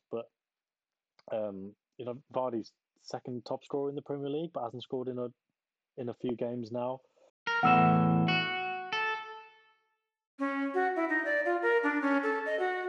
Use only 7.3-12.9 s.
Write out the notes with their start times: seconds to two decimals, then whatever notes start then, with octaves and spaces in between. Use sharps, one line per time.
7.47 A#4
7.63 E2 A2 E3 F#5 E6 E7
8.28 F#4
8.93 A4
10.39 C#4
10.74 F#4
10.96 E4
11.09 D#4
11.25 D5
11.45 F4
11.62 A#4
11.83 D4
12.02 C#4
12.23 A4
12.46 D#5
12.59 F#4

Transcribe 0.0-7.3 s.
But um, you know, Vardy's second top scorer in the Premier League, but hasn't scored in a in a few games now.